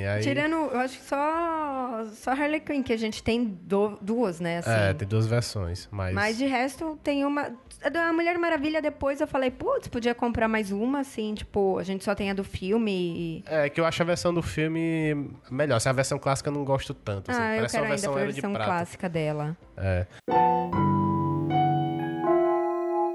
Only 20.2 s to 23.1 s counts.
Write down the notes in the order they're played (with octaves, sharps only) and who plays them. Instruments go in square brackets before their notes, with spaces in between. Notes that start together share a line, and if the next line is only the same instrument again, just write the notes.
[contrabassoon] F2 [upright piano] B3 F#5 A5
[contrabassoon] E2 [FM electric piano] G2 D3 [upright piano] B5
[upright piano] F#5
[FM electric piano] G#5
[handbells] F4 E5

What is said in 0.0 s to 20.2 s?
Aí, Tirando, eu acho que só, só Harley Quinn, que a gente tem do- duas, né? Assim. É, tem duas versões. Mas, Mas de resto, tem uma. A da Mulher Maravilha, depois eu falei, putz, podia comprar mais uma, assim, tipo, a gente só tem a do filme e. É, que eu acho a versão do filme melhor. Se a versão clássica eu não gosto tanto. Assim, ah, eu parece quero uma ainda versão a era de versão prata. clássica dela. É.